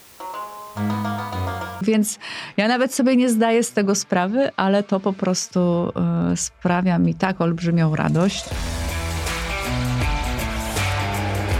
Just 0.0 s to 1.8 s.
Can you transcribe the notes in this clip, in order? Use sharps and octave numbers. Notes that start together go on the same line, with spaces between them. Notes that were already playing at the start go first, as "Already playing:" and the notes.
F#3
G#3
G#2 A#3
B3
A#3
B3
F#2 B3
A#3
A#3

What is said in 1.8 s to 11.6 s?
Więc ja nawet sobie nie zdaję z tego sprawy, ale to po prostu yy, sprawia mi tak olbrzymią radość.